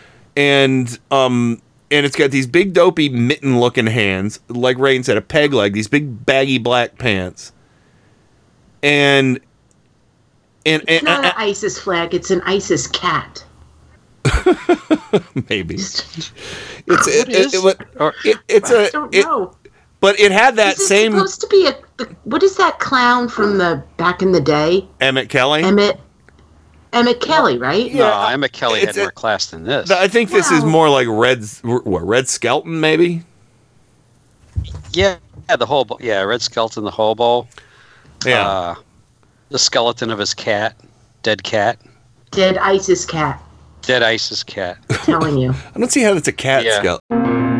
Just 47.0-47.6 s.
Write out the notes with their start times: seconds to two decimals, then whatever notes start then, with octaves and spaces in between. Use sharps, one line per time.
47.11 C3 A#3
47.25 A#2
47.40 A#2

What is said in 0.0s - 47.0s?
and um. And it's got these big dopey mitten looking hands, like Rain said, a peg leg, these big baggy black pants. And and, It's not I- an ISIS flag. It's an ISIS cat. maybe it's it, is? it, it- Or it- it's I a don't know. But it had that Is it same supposed to be a what is that clown from the back in the day? Emmett Kelly. Emmett Emmett Kelly, right? no, Emma Kelly had it's a- more class than this. I think this is more like Red what Red Skelton maybe. Yeah, yeah, the hobo. Yeah, Red Skeleton, the hobo. Yeah, Uh, the skeleton of his cat, dead cat, Dead ISIS cat. dead ISIS cat. I'm telling you. I don't see how that's a cat Yeah.